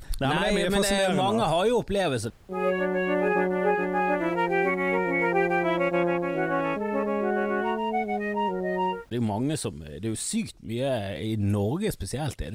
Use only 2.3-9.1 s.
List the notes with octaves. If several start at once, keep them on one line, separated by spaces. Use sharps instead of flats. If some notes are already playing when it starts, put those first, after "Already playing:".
F#3 G#4
C#5
D4
C#5
D4
G#4
F#3 D4
D4
G#4
F#3 D4
G#4
D4
F3 E4
A#4
G4
F#3 C#4
C#4
A#4
F3 C#4
A#4
G4
G4
E4
C#4
F3 C#4
C#4
C#4
E3 F#4
C#4
A4
G#3 A4
C#4
C#4
F#4
C#4
F#4
A3 A#5
A#5
F#5
G#3 F#5
D#5
A#5
F#3 A#4
D#5
A#5
A#4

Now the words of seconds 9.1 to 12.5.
Det er jo mange som Det er jo sykt mye I Norge spesielt det er